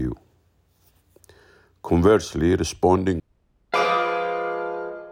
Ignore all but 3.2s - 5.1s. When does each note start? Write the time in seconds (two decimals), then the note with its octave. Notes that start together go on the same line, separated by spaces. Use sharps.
3.74 F3 G#3 B4 F5 D6 D#6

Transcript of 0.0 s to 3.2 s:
you. Conversely, responding